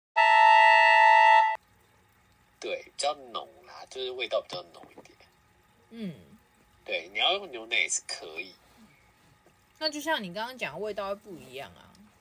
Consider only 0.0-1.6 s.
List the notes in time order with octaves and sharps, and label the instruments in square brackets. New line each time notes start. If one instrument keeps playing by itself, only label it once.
[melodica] E5 A5 A#5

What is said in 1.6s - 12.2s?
对，比较浓啦，就是味道比较浓一点。嗯，对，你要用牛奶也是可以。那就像你刚刚讲的，味道会不一样啊。